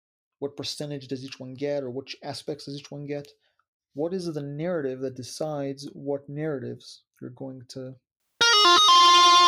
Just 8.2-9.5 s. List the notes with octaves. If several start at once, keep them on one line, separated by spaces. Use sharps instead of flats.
A#4
G#4
F4
G#4
F4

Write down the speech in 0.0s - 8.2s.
What percentage does each one get or which aspects does each one get? What is the narrative that decides what narratives you're going to